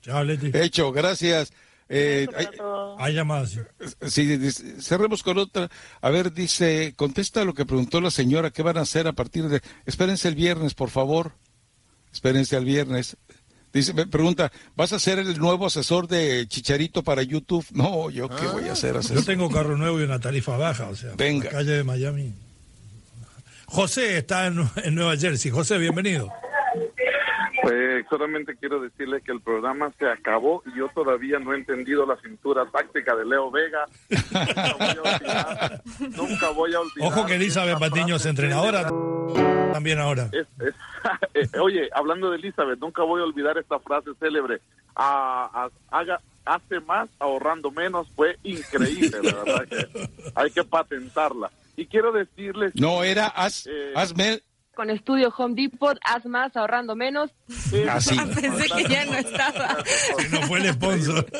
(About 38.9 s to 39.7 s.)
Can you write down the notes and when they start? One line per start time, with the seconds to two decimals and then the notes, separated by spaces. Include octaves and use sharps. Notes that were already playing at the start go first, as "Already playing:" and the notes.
Already playing: C#3 E3
39.35 F#2 D3 F#3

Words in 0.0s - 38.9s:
Chao, Leti. Hecho, gracias. Eh, hay, llamadas. Sí, cerremos con otra. A ver, dice, contesta lo que preguntó la señora, ¿qué van a hacer a partir de... Espérense el viernes, por favor. Espérense al viernes. Dice, me pregunta, ¿vas a ser el nuevo asesor de Chicharito para YouTube? No, yo qué voy a hacer. Yo tengo carro nuevo y una tarifa baja, o sea, Venga. la calle de Miami. José está en, en Nueva Jersey. José, bienvenido. Pues solamente quiero decirle que el programa se acabó y yo todavía no he entendido la cintura táctica de Leo Vega. Nunca voy a olvidar. Nunca voy a olvidar Ojo que Elizabeth Patiño es entrenadora célebre.